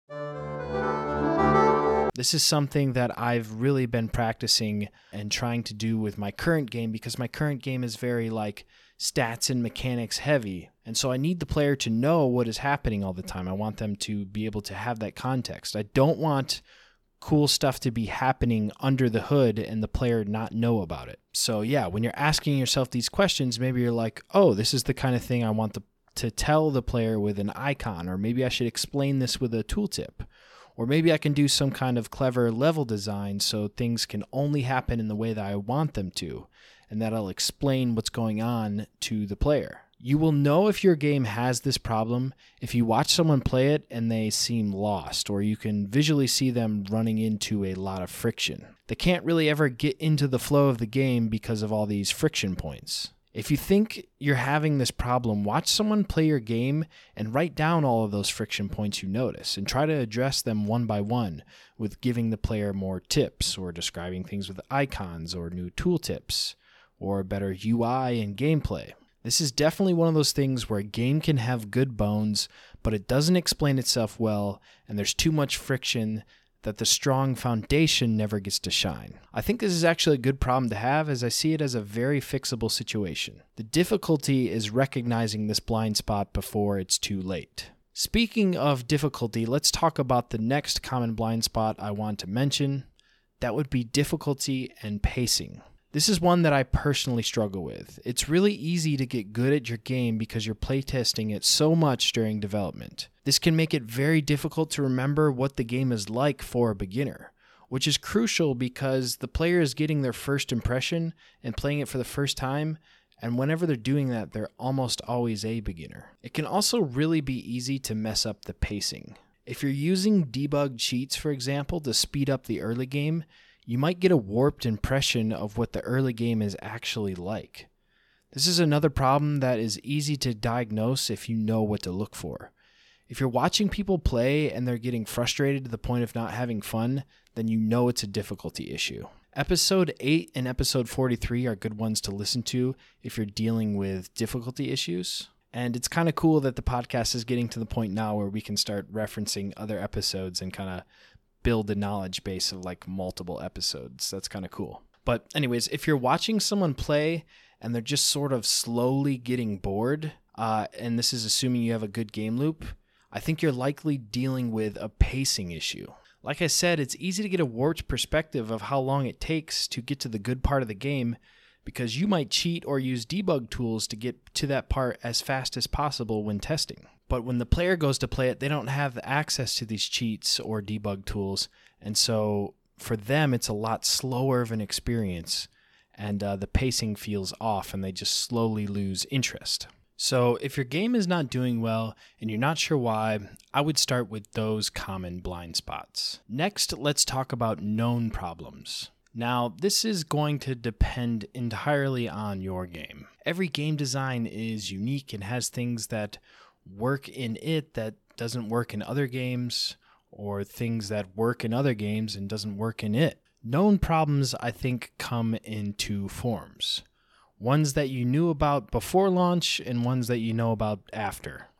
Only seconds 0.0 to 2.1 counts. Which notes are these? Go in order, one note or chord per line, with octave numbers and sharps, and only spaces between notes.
D3 D5
D2 C5
D2 B4
G4
D3 A4
D2 D4
D4
E4
D2
G4
D3 A4
G4
D2 A4
G4